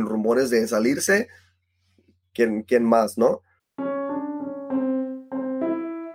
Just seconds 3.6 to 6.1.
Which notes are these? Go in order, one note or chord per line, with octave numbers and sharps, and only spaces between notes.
C#4
D4
C#4
C4
C4
E4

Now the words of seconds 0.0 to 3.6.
rumores de salirse, quién, quién más, ¿no?